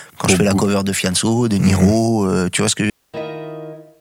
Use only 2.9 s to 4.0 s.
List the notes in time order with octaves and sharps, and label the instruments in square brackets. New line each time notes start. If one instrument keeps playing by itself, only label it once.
[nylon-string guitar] D#3 E4 F4 D#5 E5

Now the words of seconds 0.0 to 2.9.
quand je fais la cover de Fianso, de Niro, euh, tu vois ce que je